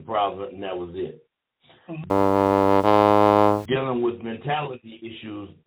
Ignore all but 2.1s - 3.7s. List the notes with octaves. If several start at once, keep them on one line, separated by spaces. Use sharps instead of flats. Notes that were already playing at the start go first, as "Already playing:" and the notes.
Already playing: G2
G#2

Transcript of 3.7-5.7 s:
Dealing with mentality issues